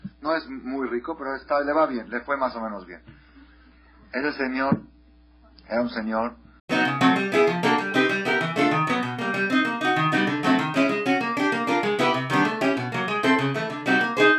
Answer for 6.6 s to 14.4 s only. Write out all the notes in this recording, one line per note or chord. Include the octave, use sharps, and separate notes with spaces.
F#3 B3 D#4 F#4
C#3
F#3 A3 C4
G3
B3 E4 G#4
F3
A#3 D4 F#4 A4
G3
C4 D#4 G4 B4
G3
B3 E4 G4 A#4
E3
A3 D4 F4 A4
D#3
F#3 B3
B2
G3 A#3
G3
C4 D#4
A#3
D#4 F#4
D#3
G3 B3 D#4 F#4
D3
F#3 A3 C4 E4
D#3
G#3 C#4 E4
G#3
C#4 F#4
A#3
D4 G4
A#3
D4 F4 A#4
G#3
B3 E4 G4 B4
C3
D#3 G3 B3 D4
A3
C#4 E4 G4
B2
F#3 A#3
G#3
C4 E4 A4 C5
C#3
E3 A3
D3
G3 C4 D#4 F#4
A#3
D#4 G#4 C5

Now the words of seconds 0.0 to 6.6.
no es muy rico, pero está, le va bien, le fue más o menos bien. Ese señor era un señor